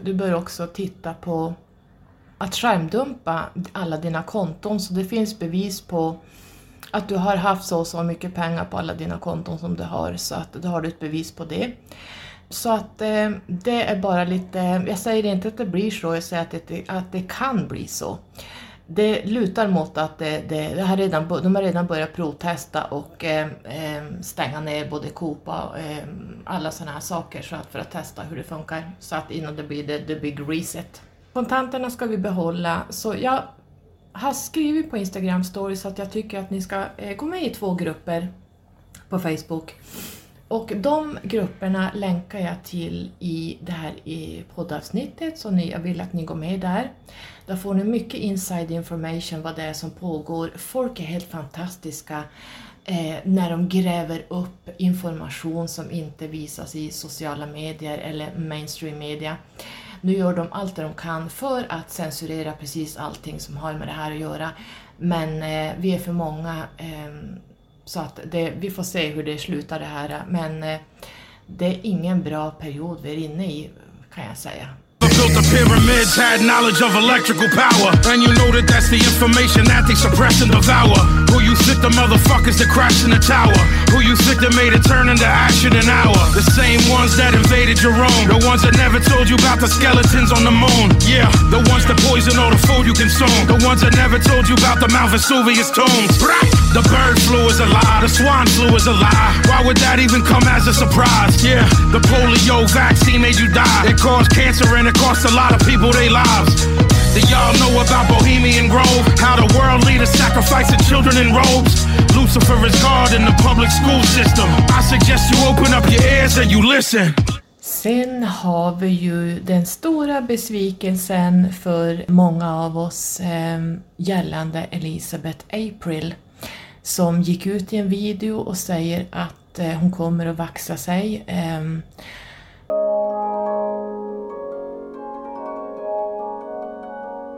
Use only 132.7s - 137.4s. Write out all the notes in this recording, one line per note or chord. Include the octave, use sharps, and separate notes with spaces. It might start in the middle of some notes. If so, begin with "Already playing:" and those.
Already playing: G#2 C#4 D#4 F4 C#5 D#5 F5
G#3
C4
G#4
G#3 A#4
C5
D#4 C#5
C4
C#3
A#3
F#2 C#5
A#3 F5
F4
C#4 C5
C#4 C5
A#4
G#3 F#4
F#4
C4 C#5
G#3 G#5
C#4 G#5
A#3
G#2 F#5
A#3 F#5
C#4 F#5
A#3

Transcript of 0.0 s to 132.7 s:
Du bör också titta på att skärmdumpa alla dina konton så det finns bevis på att du har haft så och så mycket pengar på alla dina konton som du har så att då har du ett bevis på det. Så att eh, det är bara lite, jag säger inte att det blir så, jag säger att det, att det kan bli så det lutar mot att det, det, det har redan, de har redan börjat provtesta och eh, eh, stänga ner både Coop och eh, alla sådana här saker så att, för att testa hur det funkar. Så att innan det blir the, the big reset. Kontanterna ska vi behålla, så jag har skrivit på Instagram stories att jag tycker att ni ska eh, gå med i två grupper på Facebook. Och de grupperna länkar jag till i det här i poddavsnittet, så ni, jag vill att ni går med där. Där får ni mycket inside information vad det är som pågår. Folk är helt fantastiska eh, när de gräver upp information som inte visas i sociala medier eller mainstream media. Nu gör de allt de kan för att censurera precis allting som har med det här att göra. Men eh, vi är för många eh, så att det, vi får se hur det slutar det här. Men eh, det är ingen bra period vi är inne i kan jag säga. built the pyramids had knowledge of electrical power. And you know that that's the information that they suppress and devour. Who you think the motherfuckers that crashed in the tower? Who you think that made it turn into ash in an hour? The same ones that invaded your own. The ones that never told you about the skeletons on the moon. Yeah, the ones that poison all the food you consume. The ones that never told you about the Mount Vesuvius tombs. The bird flu is a lie. The swan flu is a lie. Why would that even come as a surprise? Yeah, the polio vaccine made you die. It caused cancer and it cost a lot of people their lives. Do y'all know about Bohemian Grove? How the world leaders sacrifice the children in robes? Lucifer is God in the public school system. I suggest you open up your ears and you listen. Sen har vi ju den stora besvikelsen för många av oss eh, gällande Elisabeth April som gick ut i en video och säger att eh, hon kommer att vaxa sig. Eh,